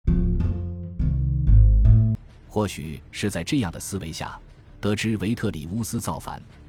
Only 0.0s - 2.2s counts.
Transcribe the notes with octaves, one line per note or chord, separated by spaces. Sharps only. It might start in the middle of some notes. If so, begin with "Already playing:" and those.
D1 F3
F2 F3
C2 D#3
G#1 G#2
A2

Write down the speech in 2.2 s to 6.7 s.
或许是在这样的思维下，得知维特里乌斯造反。